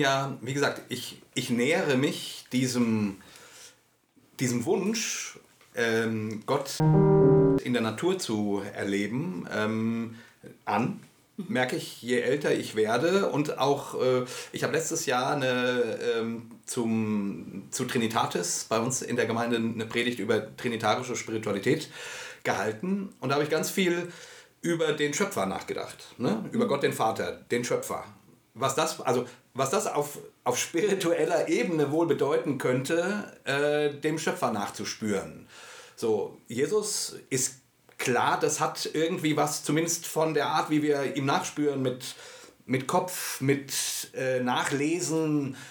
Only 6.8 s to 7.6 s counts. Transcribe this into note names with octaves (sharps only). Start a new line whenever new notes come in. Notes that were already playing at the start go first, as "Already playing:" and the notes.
Already playing: D#3
G3
C#3